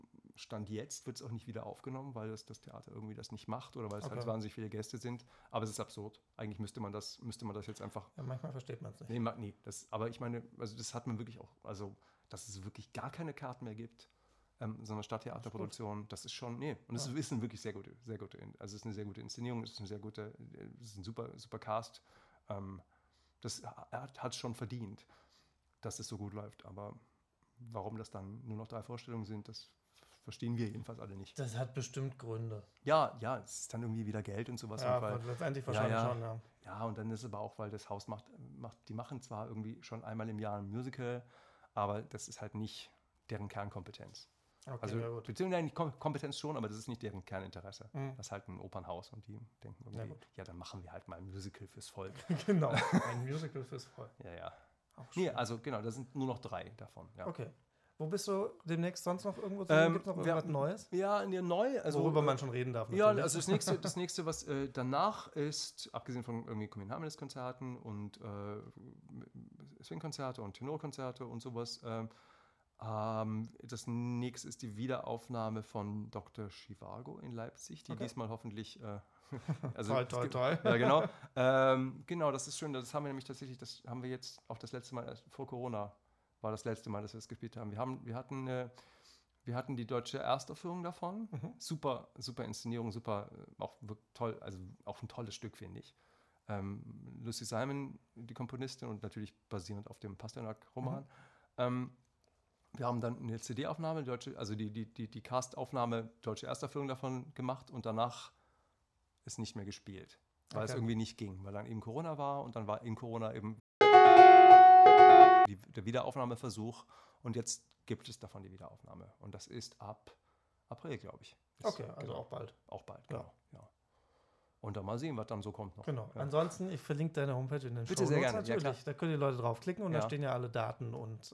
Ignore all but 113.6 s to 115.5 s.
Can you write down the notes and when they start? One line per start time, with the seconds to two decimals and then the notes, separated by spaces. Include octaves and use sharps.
113.81 G#4
113.93 F#4
114.05 F4
114.17 F#4
114.50 F#4
114.86 G#4
114.98 F#4
115.09 F4
115.20 F#4